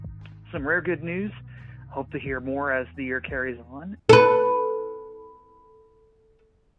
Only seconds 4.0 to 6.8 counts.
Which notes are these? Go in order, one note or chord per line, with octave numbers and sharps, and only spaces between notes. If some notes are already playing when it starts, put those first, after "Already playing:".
A4 B4